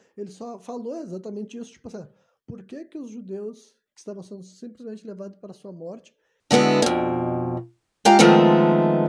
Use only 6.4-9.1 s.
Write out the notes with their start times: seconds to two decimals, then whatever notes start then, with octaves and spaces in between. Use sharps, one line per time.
6.51 D3 G#3 B3 E4 F#4
6.82 F2 B2
8.05 G#3 F4 G4 F5 A#5
8.19 D#3 F3 G#3 A3 B3 C4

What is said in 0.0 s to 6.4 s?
Ele só falou exatamente isso, tipo assim, por que que os judeus que estavam sendo simplesmente levados para a sua morte